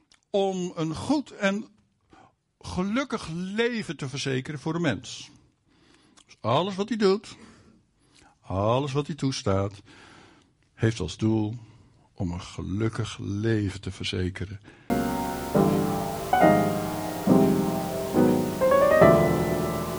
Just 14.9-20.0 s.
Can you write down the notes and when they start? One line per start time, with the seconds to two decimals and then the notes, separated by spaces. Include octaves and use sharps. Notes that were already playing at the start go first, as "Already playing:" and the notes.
Already playing: C#2 B2 F#3 A#3 C#4 F5
15.54 A1 G2 D3
16.33 F#5
16.41 A#1 G#2 D#3 G3 D#5 F5
17.27 G1 F2 C3 D#3 G#3
18.14 G#2 D#3 F#3 B3
18.61 C5
18.71 C#5
18.81 D5
18.91 D#5
19.01 E1 D2 D3 F3 D5 E5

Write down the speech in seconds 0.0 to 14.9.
om een goed en gelukkig leven te verzekeren voor de mens. Dus alles wat hij doet, alles wat hij toestaat, heeft als doel om een gelukkig leven te verzekeren